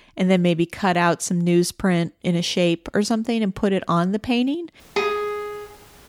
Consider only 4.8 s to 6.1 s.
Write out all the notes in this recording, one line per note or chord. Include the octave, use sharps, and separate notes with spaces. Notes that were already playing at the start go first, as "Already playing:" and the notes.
G#4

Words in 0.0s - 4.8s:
and then maybe cut out some newsprint in a shape or something and put it on the painting.